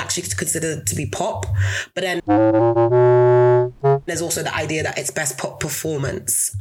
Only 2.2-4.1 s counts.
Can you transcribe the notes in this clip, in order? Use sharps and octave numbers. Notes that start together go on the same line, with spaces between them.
G#2
A2
A2
A#2
A#2
B2
C#3